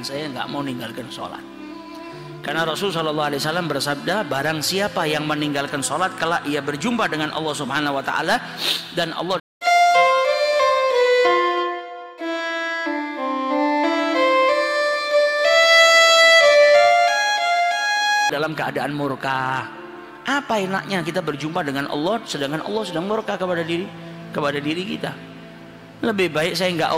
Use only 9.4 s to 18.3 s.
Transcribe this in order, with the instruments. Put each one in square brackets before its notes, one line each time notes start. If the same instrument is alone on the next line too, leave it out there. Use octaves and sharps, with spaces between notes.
[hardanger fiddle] F5
C5
D5
C5
B4
F4
E4
D4
C4
D4
E4
C5
D5
D5
E5
D5
F5
G#5
F5
G#5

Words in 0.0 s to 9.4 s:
saya nggak mau meninggalkan sholat. Karena Rasul Shallallahu Alaihi Wasallam bersabda, barang siapa yang meninggalkan sholat, kelak ia berjumpa dengan Allah Subhanahu Wa Taala dan Allah